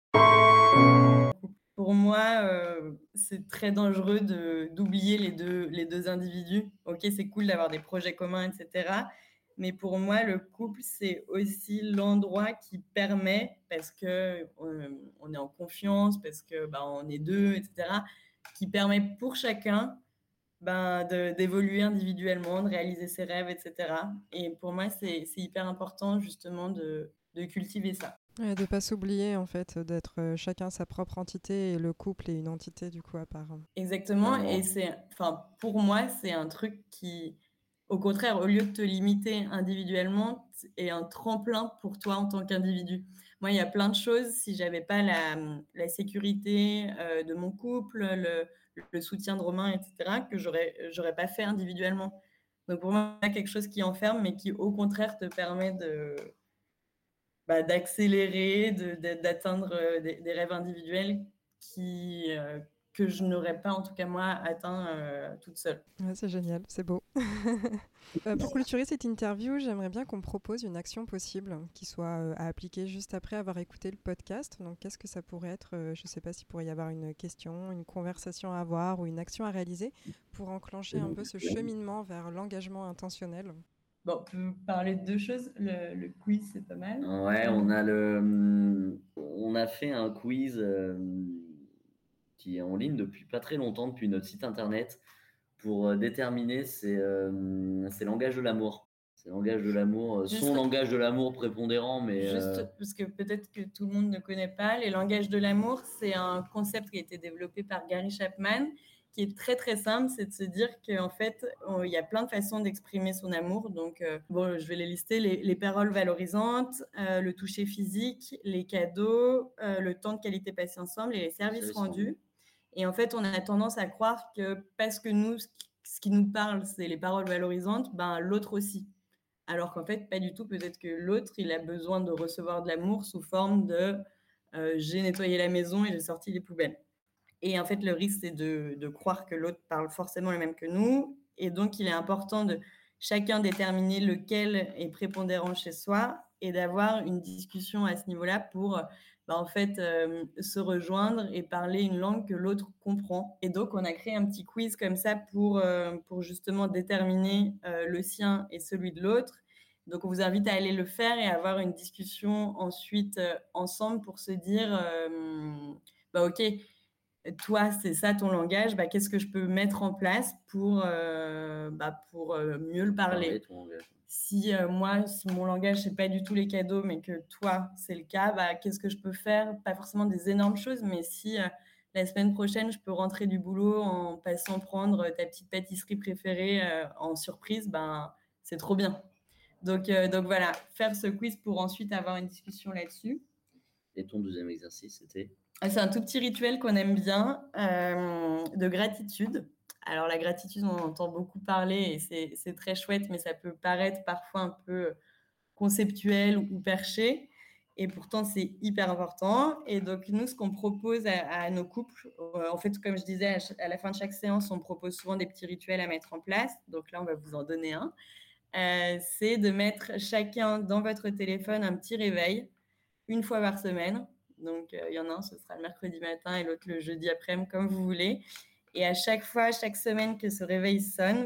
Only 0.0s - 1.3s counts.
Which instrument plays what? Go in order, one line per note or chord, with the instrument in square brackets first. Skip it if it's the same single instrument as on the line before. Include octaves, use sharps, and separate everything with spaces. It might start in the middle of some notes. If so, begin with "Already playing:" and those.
[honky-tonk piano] A2 [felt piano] E5 A#5 C6 [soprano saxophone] C#6
[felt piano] B2 C#4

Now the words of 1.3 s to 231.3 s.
couple. Pour moi, c'est très dangereux d'oublier les deux, les deux individus. Ok, c'est cool d'avoir des projets communs, etc. Mais pour moi, le couple, c'est aussi l'endroit qui permet, parce que euh, on est en confiance, parce que bah, on est deux, etc., qui permet pour chacun ben, d'évoluer individuellement, de réaliser ses rêves, etc. Et pour moi, c'est hyper important justement de, de cultiver ça. Et de pas s'oublier en fait, d'être euh, chacun sa propre entité et le couple est une entité du coup à part. Exactement. Et c'est, enfin, pour moi, c'est un truc qui, au contraire, au lieu de te limiter individuellement, est un tremplin pour toi en tant qu'individu. Moi, il y a plein de choses. Si j'avais pas la, sécurité euh, de mon couple, le, soutien de Romain, etc., que j'aurais, j'aurais pas fait individuellement. Donc pour moi, il y a quelque chose qui enferme, mais qui au contraire te permet de bah, d'accélérer, d'atteindre des, des, rêves individuels qui euh, que je n'aurais pas, en tout cas moi, atteint euh, toute seule. c'est génial, c'est beau. Euh, pour clôturer cette interview, j'aimerais bien qu'on me propose une action possible qui soit euh, à appliquer juste après avoir écouté le podcast. Donc, qu'est-ce que ça pourrait être Je ne sais pas s'il pourrait y avoir une question, une conversation à avoir ou une action à réaliser pour enclencher un peu ce cheminement vers l'engagement intentionnel? Bon, on peut parler de deux choses. Le, quiz, c'est pas mal. Ouais, on a le, on a fait un quiz qui est en ligne depuis pas très longtemps, depuis notre site internet, pour euh, déterminer ses, euh, langages de l'amour. C'est langage de l'amour, euh, son langage de l'amour prépondérant, mais. Juste parce que peut-être que tout le monde ne connaît pas, les langages de l'amour, c'est un concept qui a été développé par Gary Chapman, qui est très très simple, c'est de se dire qu'en fait, il y a plein de façons d'exprimer son amour. Donc, bon, je vais les lister les, paroles valorisantes, le toucher physique, les cadeaux, le temps de qualité passé ensemble et les services rendus. Et en fait, on a tendance à croire que parce que nous, ce qui nous parle, c'est les paroles valorisantes, ben l'autre aussi. Alors qu'en fait, pas du tout. Peut-être que l'autre, il a besoin de recevoir de l'amour sous forme de euh, j'ai nettoyé la maison et j'ai sorti les poubelles. Et en fait, le risque, c'est de, de croire que l'autre parle forcément le même que nous. Et donc, il est important de chacun déterminer lequel est prépondérant chez soi et d'avoir une discussion à ce niveau-là pour bah, en fait euh, se rejoindre et parler une langue que l'autre comprend. Et donc on a créé un petit quiz comme ça pour euh, pour justement déterminer euh, le sien et celui de l'autre. Donc on vous invite à aller le faire et à avoir une discussion ensuite ensemble pour se dire bah ok toi, c'est ça ton langage, bah, qu'est-ce que je peux mettre en place pour, euh, bah, pour euh, mieux le parler? Si euh, moi, mon langage, c'est pas du tout les cadeaux, mais que toi, c'est le cas, bah, qu'est-ce que je peux faire? Pas forcément des énormes choses, mais si la semaine prochaine, je peux rentrer du boulot en passant prendre ta petite pâtisserie préférée en surprise, ben, c'est trop bien. Donc, donc voilà, faire ce quiz pour ensuite avoir une discussion là-dessus. Et ton deuxième exercice, c'était ah, c'est un tout petit rituel qu'on aime bien, euh, de gratitude. Alors la gratitude, on entend beaucoup parler et c'est très chouette, mais ça peut paraître parfois un peu conceptuel ou perché. Et pourtant, c'est hyper important. Et donc, nous, ce qu'on propose à, nos couples, euh, en fait, comme je disais, à, la fin de chaque séance, on propose souvent des petits rituels à mettre en place. Donc là, on va vous en donner un. Euh, c'est de mettre chacun dans votre téléphone un petit réveil une fois par semaine donc, euh, il y en a un, ce sera le mercredi matin et l'autre le jeudi après-midi, comme vous voulez. Et à chaque fois, chaque semaine que ce réveil sonne,